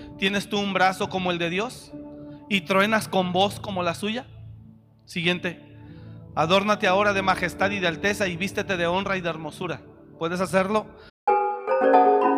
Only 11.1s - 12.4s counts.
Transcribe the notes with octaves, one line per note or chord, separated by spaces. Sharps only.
G4 A4 B4 G#5
A4 C5 A#5
C#4 G4 A#4 C5 D5
A4 D#5 F#5 A5 D#6
G#4
C#4 E4 F#4 B5